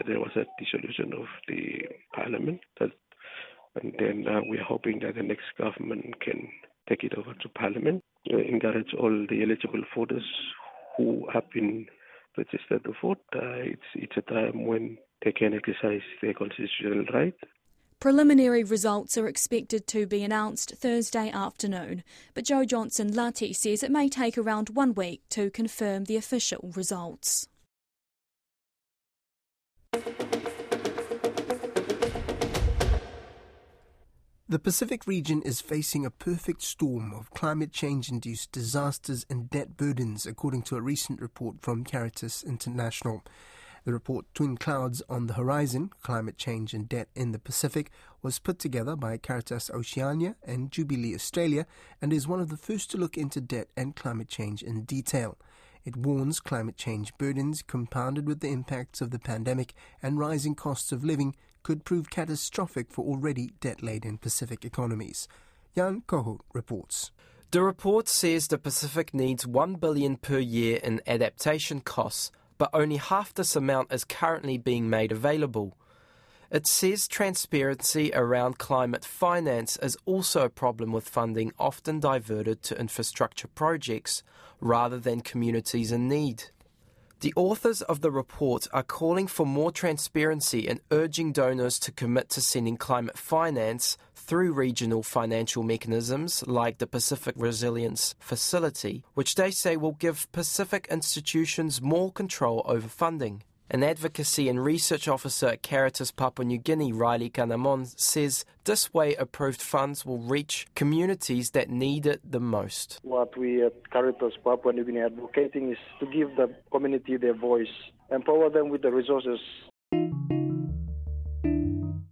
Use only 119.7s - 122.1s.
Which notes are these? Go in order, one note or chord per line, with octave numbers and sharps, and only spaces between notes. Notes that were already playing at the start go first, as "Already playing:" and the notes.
E3 D#4 F4
C#3
C#3 D#4 F4
E3
D2
D2
D2
D2
D#3 D4 E4
F#2
D#3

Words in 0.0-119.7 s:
there was a dissolution of the Parliament, that, and then uh, we are hoping that the next government can take it over to Parliament. Uh, encourage all the eligible voters who have been registered to vote. Uh, it's it's a time when they can exercise their constitutional right Preliminary results are expected to be announced Thursday afternoon, but Joe Johnson Lati says it may take around one week to confirm the official results. The Pacific region is facing a perfect storm of climate change induced disasters and debt burdens, according to a recent report from Caritas International. The report Twin Clouds on the Horizon Climate Change and Debt in the Pacific was put together by Caritas Oceania and Jubilee Australia and is one of the first to look into debt and climate change in detail. It warns climate change burdens compounded with the impacts of the pandemic and rising costs of living could prove catastrophic for already debt laden Pacific economies. Jan Koho reports. The report says the Pacific needs 1 billion per year in adaptation costs but only half this amount is currently being made available. It says transparency around climate finance is also a problem with funding often diverted to infrastructure projects rather than communities in need. The authors of the report are calling for more transparency and urging donors to commit to sending climate finance through regional financial mechanisms like the Pacific Resilience Facility, which they say will give Pacific institutions more control over funding. An advocacy and research officer at Caritas Papua New Guinea, Riley Kanamon, says this way approved funds will reach communities that need it the most. What we at Caritas Papua New Guinea are advocating is to give the community their voice, empower them with the resources